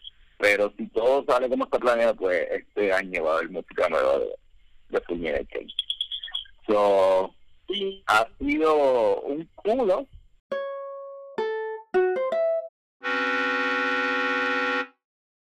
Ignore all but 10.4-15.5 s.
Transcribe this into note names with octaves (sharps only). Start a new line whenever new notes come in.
C#5
A4
F#4
C5
E5
C4 C#4 F#4 B4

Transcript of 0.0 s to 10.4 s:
pero si todo sale como está planeado, pues este año va a haber música nueva de, de Full So, ha sido un culo,